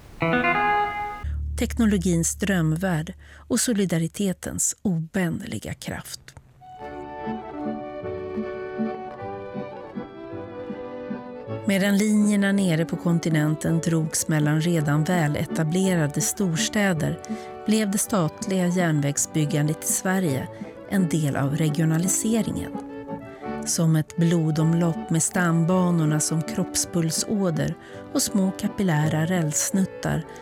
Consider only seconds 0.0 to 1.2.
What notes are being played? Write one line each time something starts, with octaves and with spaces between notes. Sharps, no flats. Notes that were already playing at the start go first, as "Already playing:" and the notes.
E3
B3
F4
G#4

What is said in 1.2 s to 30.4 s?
teknologins drömvärld och solidaritetens obändliga kraft. Medan linjerna nere på kontinenten drogs mellan redan väletablerade storstäder blev det statliga järnvägsbyggandet i Sverige en del av regionaliseringen. Som ett blodomlopp med stambanorna som kroppspulsåder och små kapillära rälssnuttar